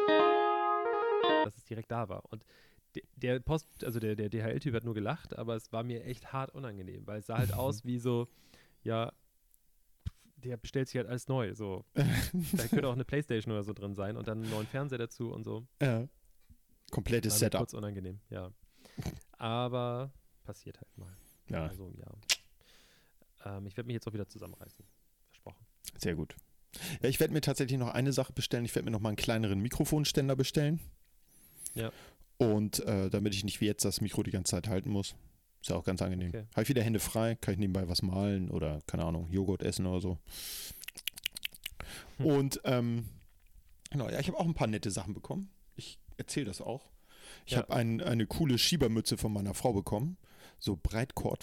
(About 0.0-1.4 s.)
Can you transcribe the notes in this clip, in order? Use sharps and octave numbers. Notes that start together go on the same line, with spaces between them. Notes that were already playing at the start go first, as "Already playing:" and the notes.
Already playing: G#4
D#4
F4
A#4
G#4
A#4
G#4
F4 A#4
D#4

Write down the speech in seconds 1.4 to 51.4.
dass es direkt da war. Und de, der Post, also der, der DHL-Typ hat nur gelacht, aber es war mir echt hart unangenehm, weil es sah halt aus wie so, ja, der bestellt sich halt alles neu. So. da könnte auch eine Playstation oder so drin sein und dann einen neuen Fernseher dazu und so. Ja. Komplettes War Setup. kurz unangenehm, ja. Aber passiert halt mal. Ja, Also im Jahr. Ähm, ich werde mich jetzt auch wieder zusammenreißen. Versprochen. sehr gut. Ja, ich werde mir tatsächlich noch eine Sache bestellen. Ich werde mir noch mal einen kleineren Mikrofonständer bestellen. Ja. Und äh, damit ich nicht wie jetzt das Mikro die ganze Zeit halten muss. Ist ja auch ganz angenehm. Okay. Habe ich wieder Hände frei, kann ich nebenbei was malen oder, keine Ahnung, Joghurt essen oder so. Hm. Und ähm, genau, ja, ich habe auch ein paar nette Sachen bekommen. Ich erzähle das auch. Ich Ja. habe ein, eine coole Schiebermütze von meiner Frau bekommen. So Breitkord